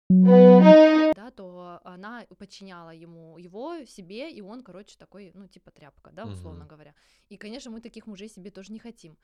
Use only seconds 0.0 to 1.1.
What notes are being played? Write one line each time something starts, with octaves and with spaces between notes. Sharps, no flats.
F#3
B3
D#4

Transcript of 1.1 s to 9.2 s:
да, то она подчиняла ему его себе, и он, короче, такой, ну, типа тряпка, да, условно Мгм. говоря. И, конечно, мы таких мужей себе тоже не хотим.